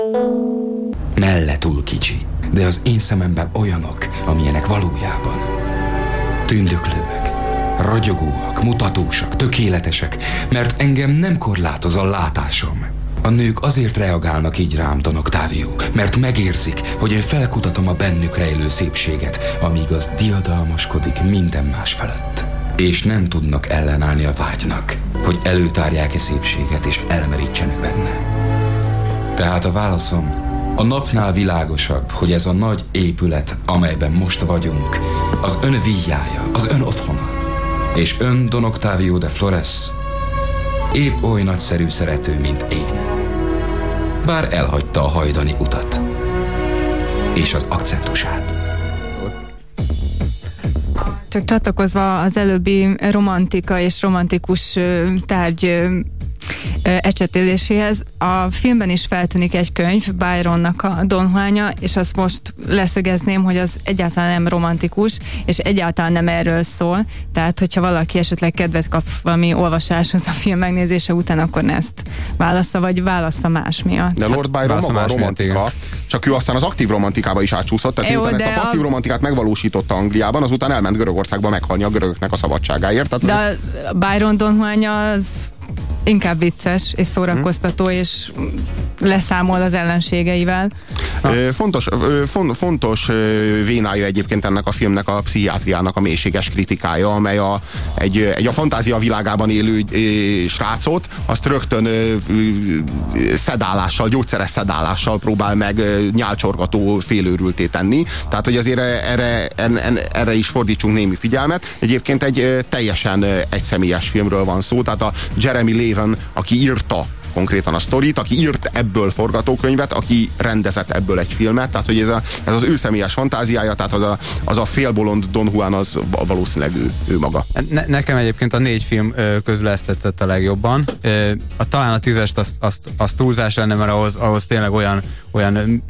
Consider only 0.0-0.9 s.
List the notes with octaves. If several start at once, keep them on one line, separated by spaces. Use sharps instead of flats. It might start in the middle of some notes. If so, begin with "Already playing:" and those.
Already playing: A3
B3